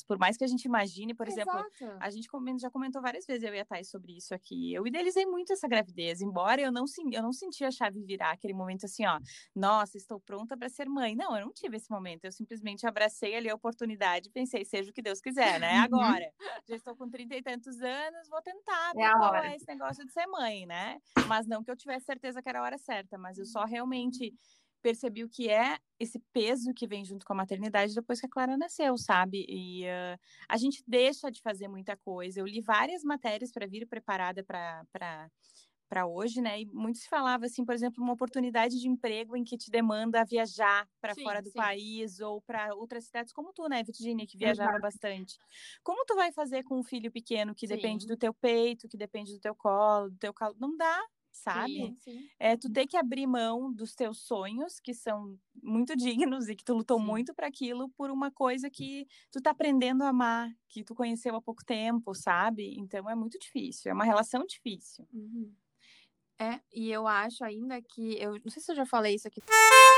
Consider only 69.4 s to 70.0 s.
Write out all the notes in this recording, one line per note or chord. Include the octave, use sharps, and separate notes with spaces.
A4
C5